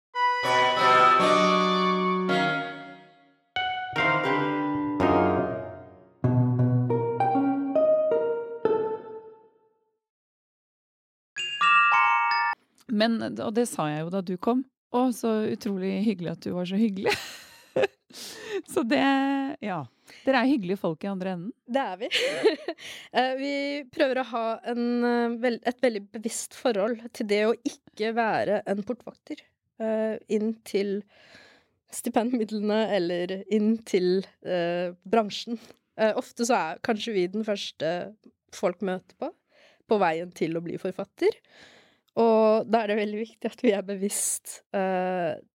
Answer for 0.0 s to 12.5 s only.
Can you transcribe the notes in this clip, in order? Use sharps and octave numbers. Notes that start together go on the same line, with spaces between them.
B4 B5
B2 C#5
B2 F3 G3 E6
F#3 D4 D5 D#5 C#6
D#3 C#4 F5
F#5
D#3 E3 A#4 C5 F5
D3 G4 B4
F#2 A#3 D#4 F4 G#4
B2
B2
A#4
G5
C#4
D#5
A#4
A4
G#6 D#7 F7
D6 F6 A#6 E7 F7
G#5 A#5 C6 C#7
A6